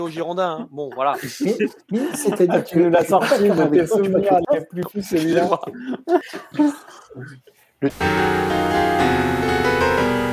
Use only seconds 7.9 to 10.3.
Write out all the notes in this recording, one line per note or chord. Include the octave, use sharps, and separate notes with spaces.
F#2 D#3 F#3 G4 A4
F#4 G#4
D#4 F4
G#4
F4 G4
E2 C3 F3 F#4 G#4
A4
F#4 G#4
A4 B4
A#4 C5
B2 G3 G#4 A#4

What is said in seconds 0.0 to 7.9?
au Girondin. hein. Bon, voilà. C'est-à-dire Ah, tu nous l'as que- sorti de avec tes souvenirs les plus fous, celui-là. Le